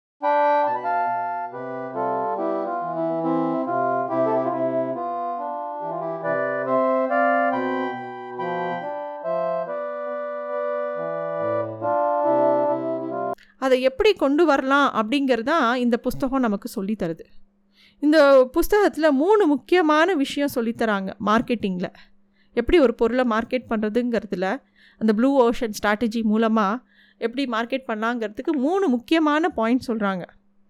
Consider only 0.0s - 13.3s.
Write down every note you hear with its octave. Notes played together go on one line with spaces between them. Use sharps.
D4 G5 B5
B2 A5
B5
F5 A5
B2
C3 G4 B4
G3 F4 A4
B3 E4 G4
F4
E3
E4
C4 E4
C3 F4
C3 E4 G4
A4
G4
F4
C3 E4
B3 F4
D4
E3 G4
F4
E4 G4
C3 B4 D5
C4 C5 E5
C4 D5 F5
B2 G5 B5
B2
F3 G5 B5
D4
F3 C5 E5
B3 B4 D5
B3
B3
E3
A2
D4 F4
C3 E4
C3 E4
E4
G3 F4